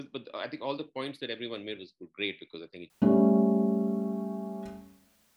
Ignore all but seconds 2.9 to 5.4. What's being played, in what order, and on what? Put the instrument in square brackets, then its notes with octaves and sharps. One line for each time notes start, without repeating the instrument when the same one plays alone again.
[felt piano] G3 A3 C#4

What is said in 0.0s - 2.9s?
but I think all the points that everyone made was great because I think it